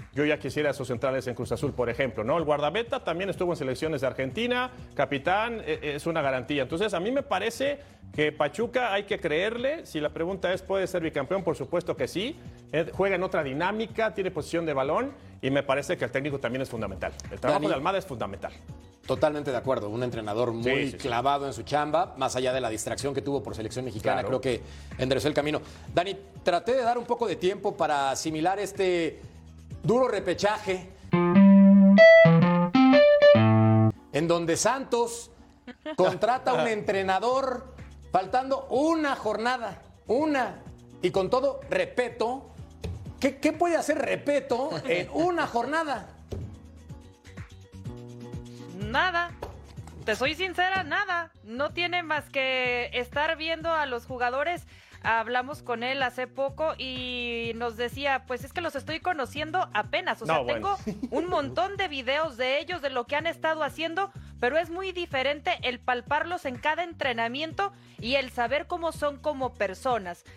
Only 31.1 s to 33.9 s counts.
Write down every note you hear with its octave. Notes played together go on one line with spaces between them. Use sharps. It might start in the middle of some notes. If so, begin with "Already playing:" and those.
F3
G3
E5
E3
F3
C4
D5
D5
A2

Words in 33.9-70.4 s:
en donde Santos contrata a un entrenador faltando una jornada, una, y con todo, repeto, ¿qué, qué puede hacer repeto en una jornada? Nada. Te soy sincera, nada. No tiene más que estar viendo a los jugadores hablamos con él hace poco y nos decía, pues es que los estoy conociendo apenas, o sea, tengo un montón de videos de ellos, de lo que han estado haciendo, pero es muy diferente el palparlos en cada entrenamiento y el saber cómo son como personas.